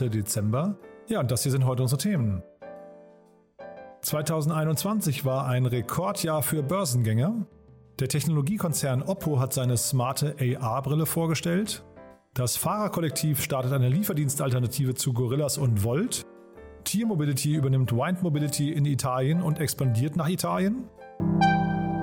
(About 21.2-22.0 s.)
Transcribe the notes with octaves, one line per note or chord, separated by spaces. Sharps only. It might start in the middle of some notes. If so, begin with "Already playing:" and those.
Already playing: A1 G2 E3
G5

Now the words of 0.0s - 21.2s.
Dezember. Ja, und das hier sind heute unsere Themen. 2021 war ein Rekordjahr für Börsengänger. Der Technologiekonzern Oppo hat seine smarte AR-Brille vorgestellt. Das Fahrerkollektiv startet eine Lieferdienstalternative zu Gorillas und Volt. Tier Mobility übernimmt Wind Mobility in Italien und expandiert nach Italien.